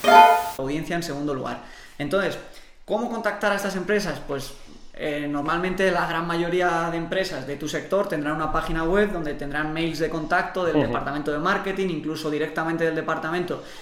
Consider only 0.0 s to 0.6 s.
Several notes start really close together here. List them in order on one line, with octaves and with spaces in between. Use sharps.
D#5 F5 A4 B4